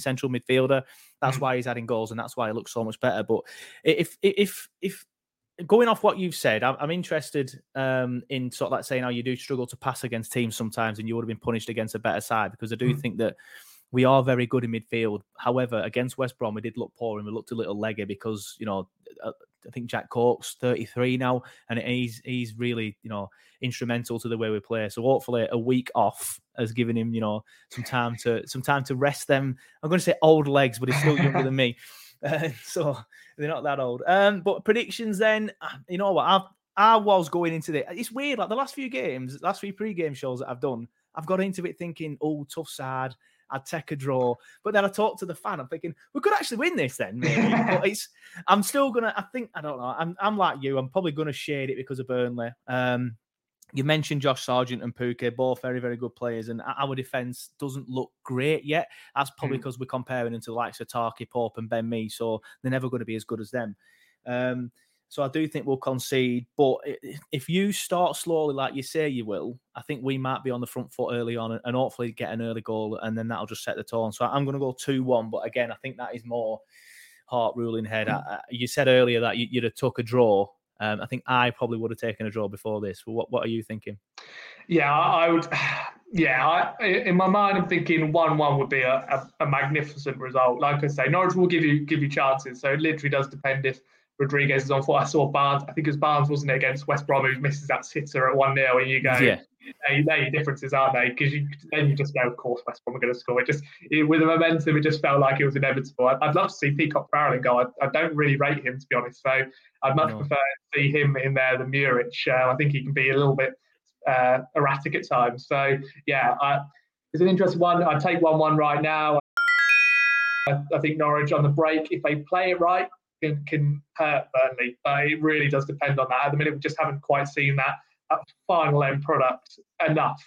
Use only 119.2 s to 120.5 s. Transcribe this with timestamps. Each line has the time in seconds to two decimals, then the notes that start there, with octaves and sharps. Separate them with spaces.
119.37 F6
119.48 B6
119.59 G#6
119.69 D#7